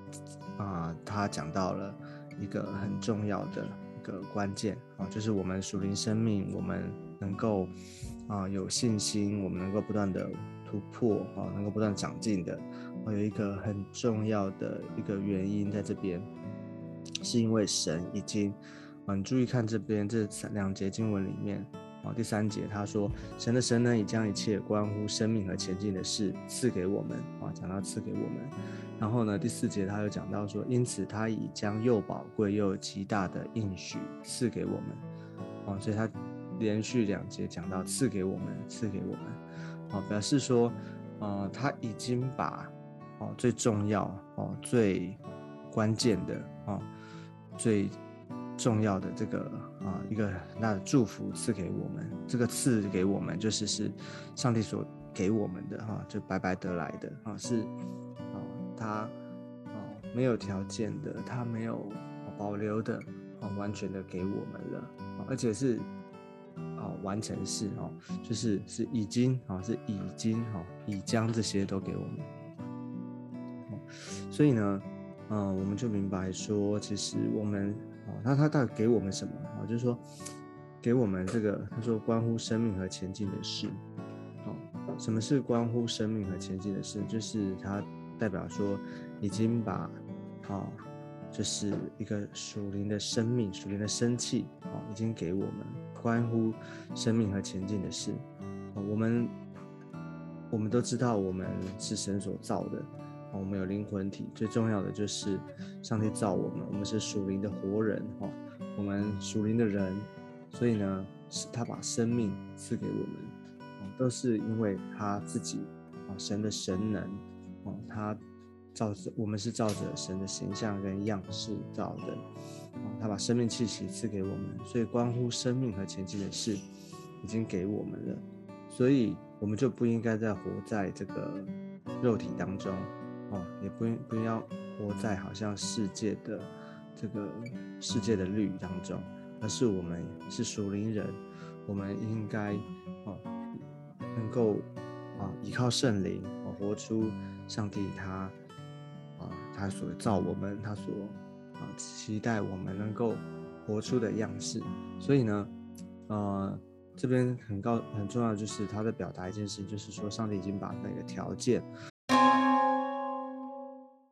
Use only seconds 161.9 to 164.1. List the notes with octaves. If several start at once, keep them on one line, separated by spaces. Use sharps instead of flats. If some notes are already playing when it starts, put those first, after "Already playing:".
C4 C#5 G#5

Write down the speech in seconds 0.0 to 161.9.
啊，他讲到了一个很重要的一个关键啊，就是我们属灵生命，我们能够啊有信心，我们能够不断的突破啊，能够不断长进的，啊，有一个很重要的一个原因在这边，是因为神已经，啊，你注意看这边这两节经文里面。啊，第三节他说，神的神呢，已将一切关乎生命和前进的事赐给我们。啊，讲到赐给我们。然后呢，第四节他又讲到说，因此他已将又宝贵又极大的应许赐给我们。啊，所以他连续两节讲到赐给我们，赐给我们。啊，表示说，呃，他已经把哦最重要哦最关键的哦最重要的这个。啊，一个很大的祝福赐给我们，这个赐给我们就是是上帝所给我们的哈，就白白得来的啊，是啊，他啊没有条件的，他没有保留的啊，完全的给我们了，而且是啊完成式哦，就是是已经啊，是已经哈，已将这些都给我们，所以呢，嗯，我们就明白说，其实我们。那他到底给我们什么啊？就是说，给我们这个，他说关乎生命和前进的事。好，什么是关乎生命和前进的事？就是他代表说，已经把，哦，就是一个属灵的生命、属灵的生气，哦，已经给我们关乎生命和前进的事。哦我们，我们都知道，我们是神所造的。我们有灵魂体，最重要的就是上帝造我们，我们是属灵的活人哈，我们属灵的人，所以呢，是他把生命赐给我们，都是因为他自己啊，神的神能啊，他照着我们是照着神的形象跟样式造的，他把生命气息赐给我们，所以关乎生命和前进的事已经给我们了，所以我们就不应该再活在这个肉体当中。哦，也不不要活在好像世界的这个世界的律当中，而是我们是属灵人，我们应该哦能够啊依靠圣灵，哦活出上帝他啊他所造我们，他所啊期待我们能够活出的样式。所以呢，呃。这边很高很重要就是他在表达一件事，就是说上帝已经把那个条件，